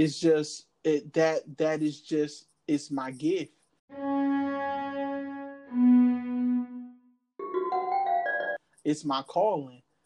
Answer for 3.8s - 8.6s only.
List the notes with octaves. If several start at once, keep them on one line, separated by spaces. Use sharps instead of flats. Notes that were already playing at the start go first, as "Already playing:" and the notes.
C#4
B3
G4
F#4
F#5
G5
F5
D5
D5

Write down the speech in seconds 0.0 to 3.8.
it's just it that that is just it's my gift.